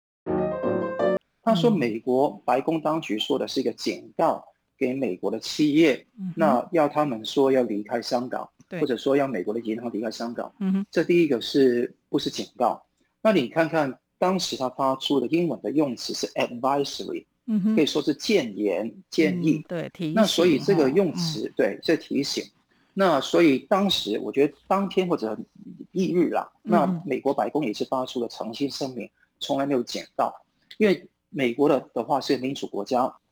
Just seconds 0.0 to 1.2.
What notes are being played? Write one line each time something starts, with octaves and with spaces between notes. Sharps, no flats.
D#2 D#3 F#3
D#5
C5
A2 F#3 A#3 D4 C5
C5
F#3 A#3 D4 D5